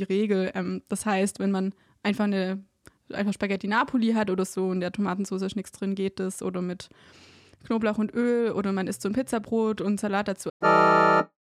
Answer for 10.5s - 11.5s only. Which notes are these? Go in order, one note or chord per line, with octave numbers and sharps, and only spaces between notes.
E3 G3 A4 D5 D#5 F6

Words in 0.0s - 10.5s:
die Regel. Ähm, das heißt, wenn man einfach eine einfach Spaghetti Napoli hat oder so und der Tomatensauce ist nichts drin, geht das. Oder mit Knoblauch und Öl oder man isst so ein Pizzabrot und Salat dazu.